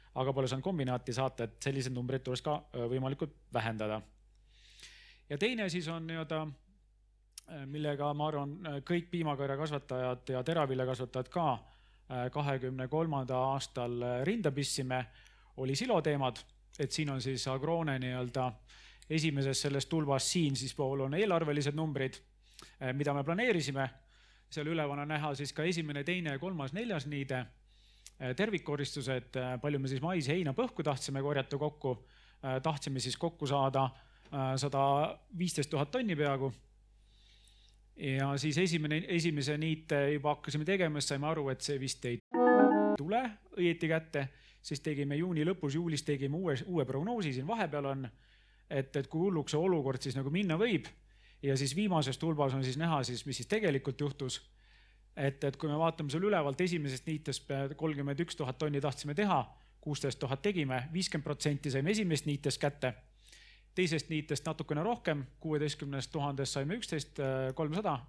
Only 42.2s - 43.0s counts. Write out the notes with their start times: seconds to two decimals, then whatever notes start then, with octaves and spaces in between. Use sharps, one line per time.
42.34 B3 E4
42.47 D#4
42.52 G#3
42.59 C#4
42.70 G#3 D#4